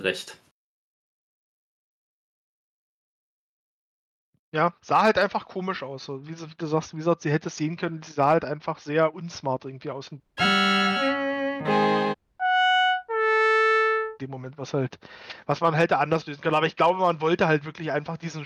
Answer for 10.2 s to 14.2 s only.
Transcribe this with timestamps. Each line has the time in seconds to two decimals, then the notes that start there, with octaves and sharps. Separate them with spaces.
10.38 G3 F#5 E6 F6 G#6
11.00 C#4
11.64 D#3 G#3 C4 G#4
12.42 F#5
13.11 A4